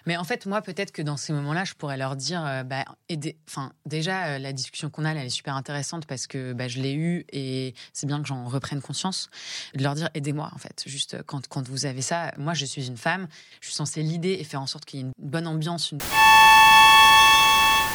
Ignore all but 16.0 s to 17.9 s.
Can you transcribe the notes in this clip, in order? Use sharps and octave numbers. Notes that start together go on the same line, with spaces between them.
A5 C#6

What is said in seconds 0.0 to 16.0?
Mais en fait, moi, peut-être que dans ces moments-là, je pourrais leur dire, euh, bah, Enfin, déjà, euh, la discussion qu'on a, elle est super intéressante parce que bah, je l'ai eue et c'est bien que j'en reprenne conscience. De leur dire, aidez-moi, en fait. Juste euh, quand, quand vous avez ça, moi, je suis une femme, je suis censée l'idée et faire en sorte qu'il y ait une bonne ambiance, une